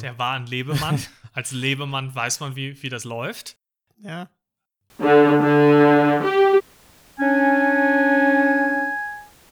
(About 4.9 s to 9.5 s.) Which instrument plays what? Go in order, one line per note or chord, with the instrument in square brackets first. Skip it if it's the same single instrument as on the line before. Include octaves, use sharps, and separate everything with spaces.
[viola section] D3
D3
G4
[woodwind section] C#4 D4 [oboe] G#5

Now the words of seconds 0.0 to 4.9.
der war ein Lebemann. Als Lebemann weiß man, wie, wie das läuft. Ja.